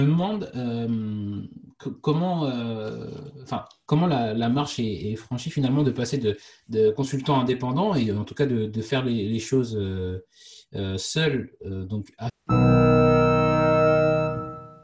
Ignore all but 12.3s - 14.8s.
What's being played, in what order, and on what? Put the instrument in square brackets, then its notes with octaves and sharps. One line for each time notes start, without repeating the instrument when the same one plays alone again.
[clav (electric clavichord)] B1 B3 [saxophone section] D#3 [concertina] E6